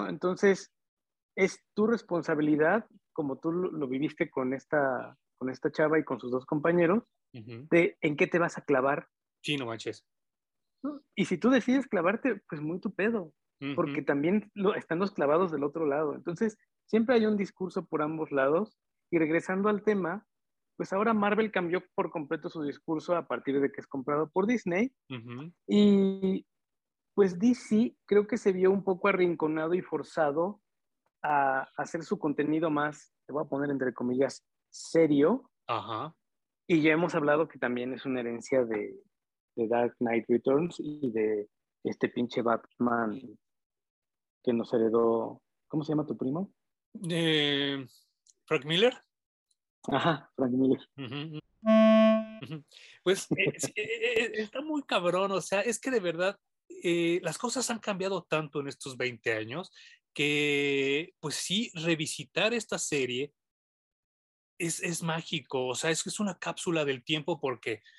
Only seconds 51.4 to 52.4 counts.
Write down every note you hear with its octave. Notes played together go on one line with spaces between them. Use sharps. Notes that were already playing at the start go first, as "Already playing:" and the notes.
A3